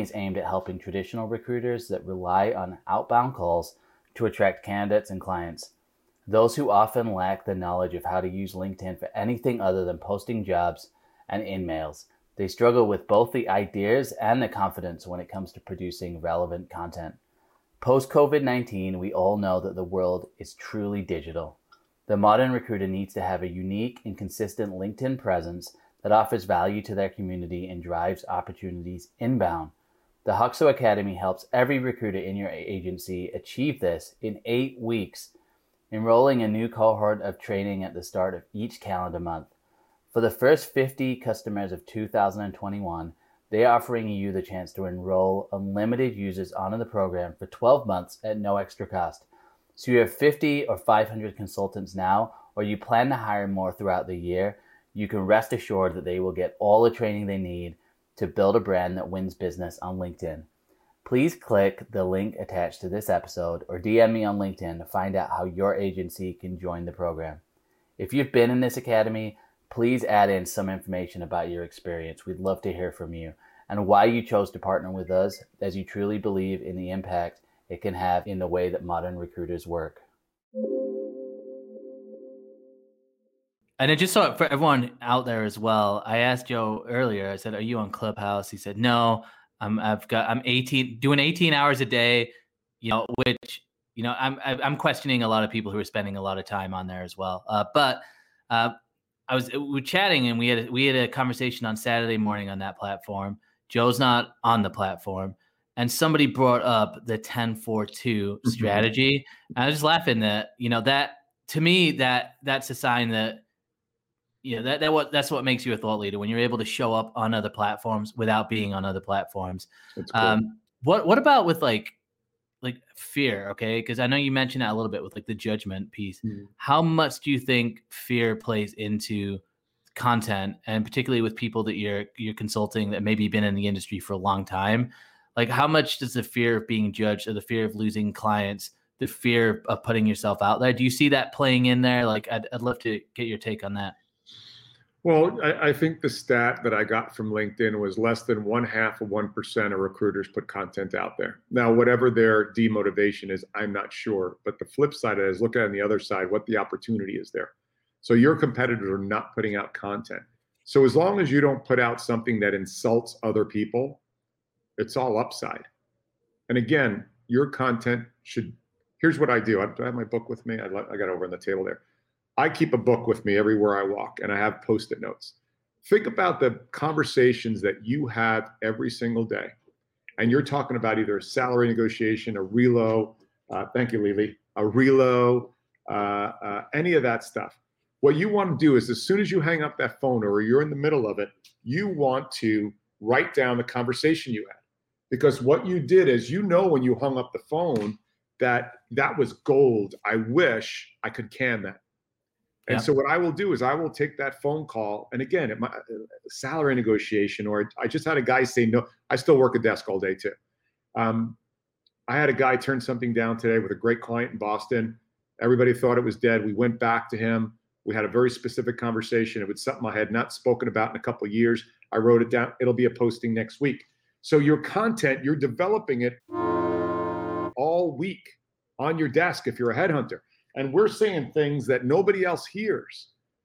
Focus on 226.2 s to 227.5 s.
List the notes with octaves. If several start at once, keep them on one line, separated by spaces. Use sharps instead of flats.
F2 A2 D#4 F4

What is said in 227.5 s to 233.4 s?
all week on your desk if you're a headhunter. and we're saying things that nobody else hears.